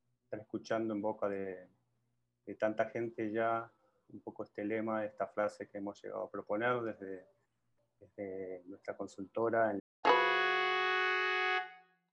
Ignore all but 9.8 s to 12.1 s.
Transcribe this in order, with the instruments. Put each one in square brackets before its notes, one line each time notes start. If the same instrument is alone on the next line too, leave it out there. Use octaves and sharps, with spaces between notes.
[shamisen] F3 A4 B4 [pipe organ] F#4 G#4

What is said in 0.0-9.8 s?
estar escuchando en boca de, tanta gente ya un poco este lema, esta frase que hemos llegado a proponer desde, nuestra consultora en